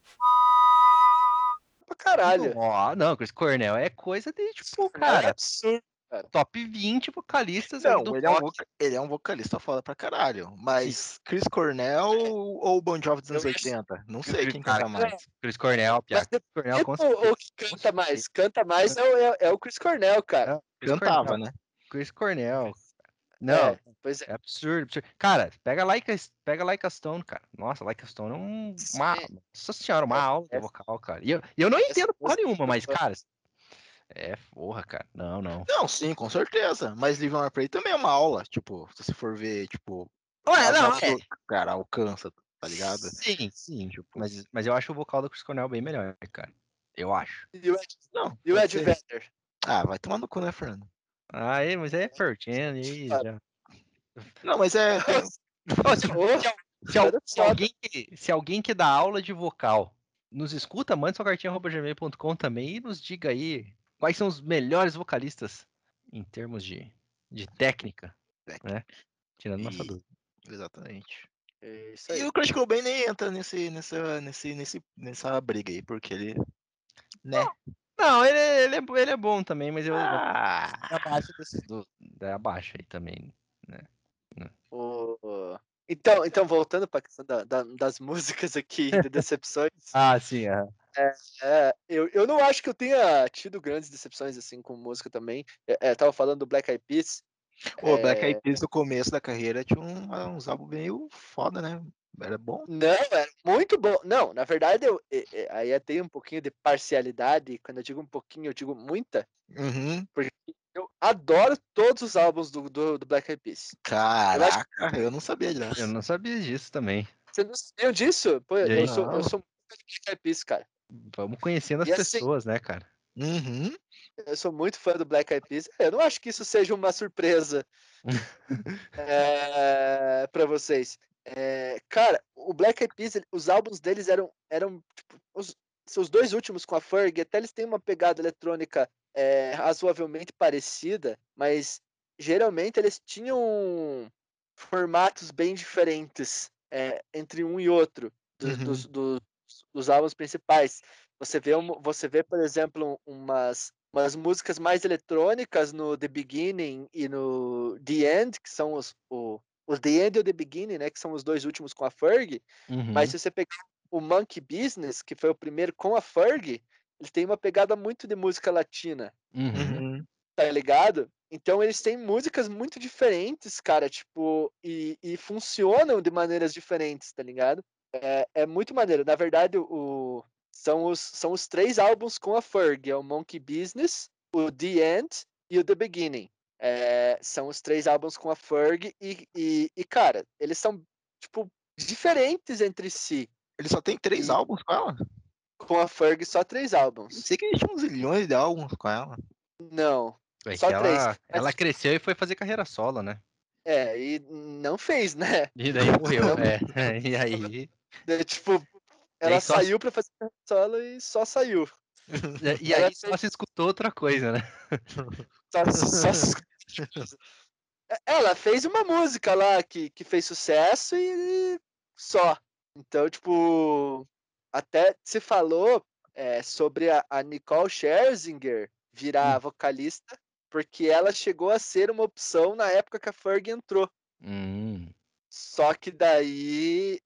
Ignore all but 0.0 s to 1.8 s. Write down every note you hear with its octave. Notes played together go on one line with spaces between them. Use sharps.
B5 D#6